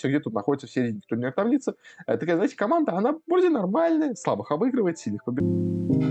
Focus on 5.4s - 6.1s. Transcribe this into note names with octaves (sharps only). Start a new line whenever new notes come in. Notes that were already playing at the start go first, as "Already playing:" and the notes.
Already playing: G#2 F3 C4
C3 D#3